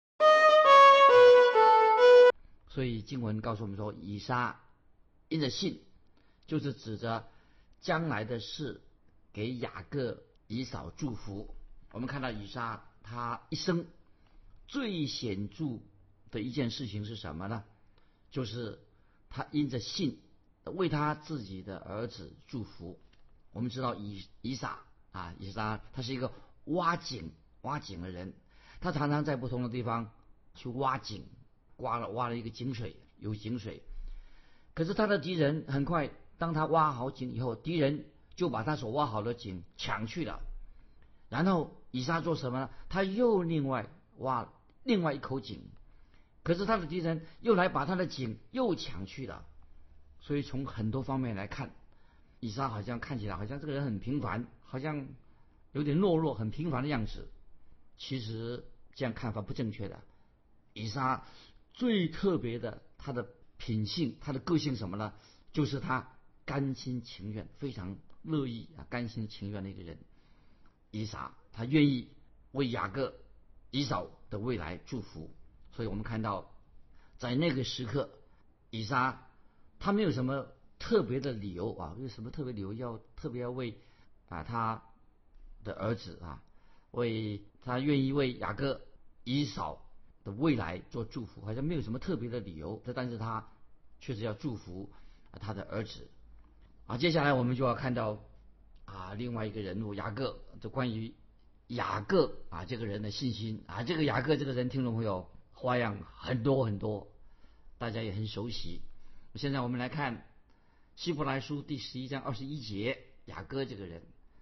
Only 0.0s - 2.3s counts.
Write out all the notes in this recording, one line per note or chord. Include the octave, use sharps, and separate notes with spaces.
D#5
C#5
B4
A4
B4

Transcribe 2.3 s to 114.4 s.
所以经文告诉我们说，以撒因着信，就是指着将来的事给雅各、以扫祝福。我们看到以撒他一生最显著的一件事情是什么呢？就是他因着信为他自己的儿子祝福。我们知道以以撒啊，以撒他是一个。挖井挖井的人，他常常在不同的地方去挖井，挖了挖了一个井水，有井水。可是他的敌人很快，当他挖好井以后，敌人就把他所挖好的井抢去了。然后以撒做什么呢？他又另外挖另外一口井，可是他的敌人又来把他的井又抢去了。所以从很多方面来看，以撒好像看起来好像这个人很平凡，好像。有点懦弱、很平凡的样子，其实这样看法不正确的。以撒最特别的，他的品性、他的个性什么呢？就是他甘心情愿、非常乐意啊，甘心情愿的一个人。以撒他愿意为雅各、以扫的未来祝福，所以我们看到，在那个时刻，以撒他没有什么特别的理由啊，有什么特别理由要特别要为啊他。的儿子啊，为他愿意为雅各、以扫的未来做祝福，好像没有什么特别的理由。这但是他确实要祝福他的儿子啊。接下来我们就要看到啊另外一个人物雅各，这关于雅各啊这个人的信心啊。这个雅各这个人，听众朋友花样很多很多，大家也很熟悉。现在我们来看希伯来书第十一章二十一节，雅各这个人。